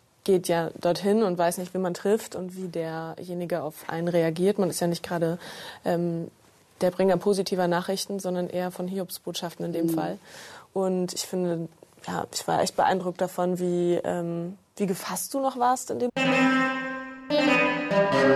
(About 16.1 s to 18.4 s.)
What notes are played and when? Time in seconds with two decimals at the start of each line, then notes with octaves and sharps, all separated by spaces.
16.16 C4
16.25 B3
16.32 C4
17.30 D4
17.38 C4
17.48 B3
17.91 G3
18.12 C3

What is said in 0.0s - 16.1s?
geht ja dorthin und weiß nicht, wie man trifft und wie derjenige auf einen reagiert. Man ist ja nicht gerade ähm, der Bringer positiver Nachrichten, sondern eher von Hiobsbotschaften in dem mhm. Fall. Und ich finde, ja, ich war echt beeindruckt davon, wie, ähm, wie gefasst du noch warst in dem